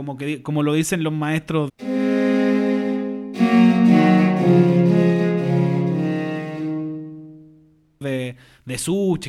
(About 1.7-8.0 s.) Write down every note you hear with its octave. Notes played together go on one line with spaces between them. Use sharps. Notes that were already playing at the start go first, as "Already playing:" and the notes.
G#3 C4
F#3 A#3
D#3 F#3
C#3 F3
F3 G#3
C#3 F3
D#3